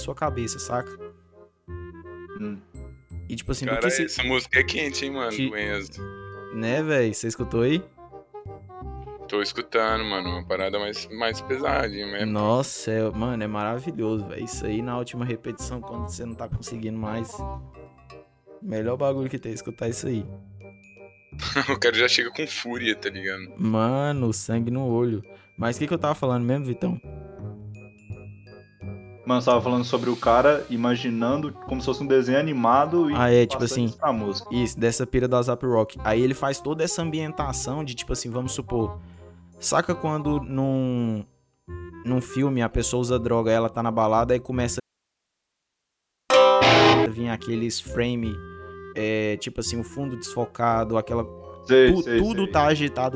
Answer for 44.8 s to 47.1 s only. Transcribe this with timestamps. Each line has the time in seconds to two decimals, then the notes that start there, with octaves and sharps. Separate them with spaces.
46.30 G3 C4
46.62 F2 A#2 E4 G#4